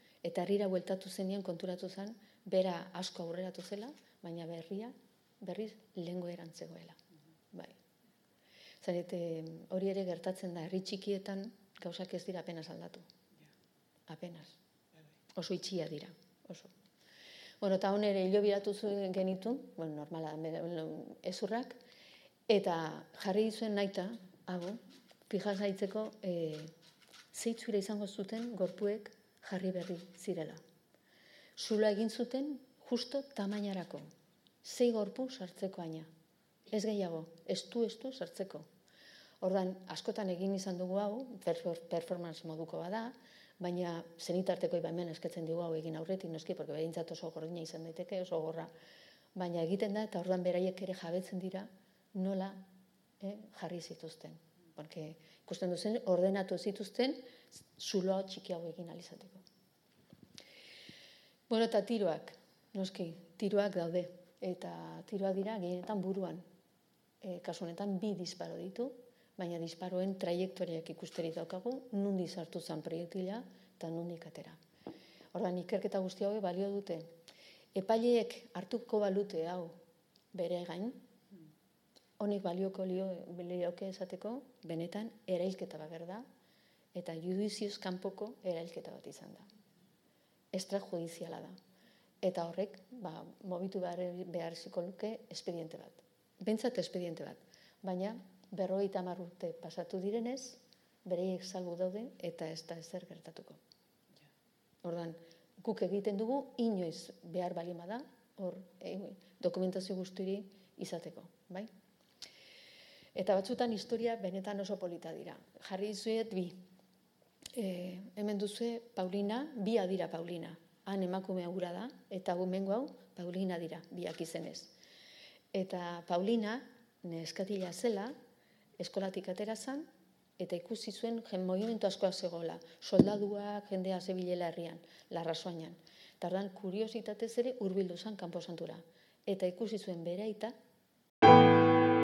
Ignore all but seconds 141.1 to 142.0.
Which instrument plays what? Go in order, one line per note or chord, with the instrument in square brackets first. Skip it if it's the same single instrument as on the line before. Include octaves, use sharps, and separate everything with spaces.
[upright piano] A2 E3 B3 G5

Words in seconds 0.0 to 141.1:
eta herrira bueltatu zenean konturatu zen, bera asko aurreratu zela, baina berria, berriz, lehengo erantzegoela. Bai. Zaret, hori ere gertatzen da, herri txikietan gauzak ez dira apenas aldatu. Apenas. Oso itxia dira. Oso. Bueno, eta hon ere hilo biratu zuen genitu, bueno, normala, ezurrak, eta jarri zuen naita, hago, fija zaitzeko, e, zeitzure izango zuten gorpuek jarri berri zirela. Zula egin zuten justo tamainarako. Zei gorpu sartzeko aina. Ez gehiago, ez du sartzeko. Ordan askotan egin izan dugu hau, performance moduko bada, baina zenitarteko iba hemen eskatzen dugu hau egin aurretik, noski, porque behintzat oso gordina izan daiteke, oso gorra. Baina egiten da, eta ordan beraiek ere jabetzen dira, nola eh, jarri zituzten. Porque ikusten duzen, ordenatu zituzten, zuloa txiki hau egin alizateko. Bueno, eta tiroak, noski, tiroak daude. Eta tiroak dira, gehienetan buruan. E, kasu honetan, bi disparo ditu, baina disparoen trajektoriak ikusteri daukagu, nundi sartu zen proiektila eta nundi atera. Ordan ikerketa guzti hau balio dute. Epaileek hartuko balute hau bere gain, honek balioko lio, balioke esateko, benetan erailketa bat da, eta judizioz kanpoko erailketa bat izan da. Extrajudiziala da. Eta horrek, ba, mobitu behar, behar luke espediente bat. Bentsat espediente bat. Baina, berrogeita urte pasatu direnez, bereiek salbu daude eta ez da ezer gertatuko. Ordan guk egiten dugu inoiz behar balima da, hor e, dokumentazio guztiri izateko, bai? Eta batzutan historia benetan oso polita dira. Jarri zuet bi. E, hemen duzu Paulina, bi dira Paulina. Han emakume gura da, eta gumengo hau Paulina dira, biak izenez. Eta Paulina, neskatila zela, eskolatik atera zan, eta ikusi zuen jen movimentu askoa zegoela. Soldaduak jendea zebilela herrian, larra soainan. Tardan, kuriositatez ere urbildu zan kanposantura. Eta ikusi zuen bere aita,